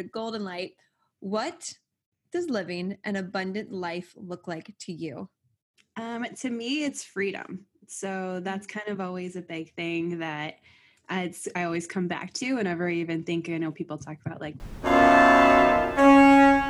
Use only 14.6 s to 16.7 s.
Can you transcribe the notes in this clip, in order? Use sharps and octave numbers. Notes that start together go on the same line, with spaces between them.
F#2 B2 D#4 F4 E5 A5
C#4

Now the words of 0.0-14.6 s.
golden light, what does living an abundant life look like to you? Um, to me, it's freedom. So that's kind of always a big thing that it's, I always come back to whenever I even think, I know people talk about like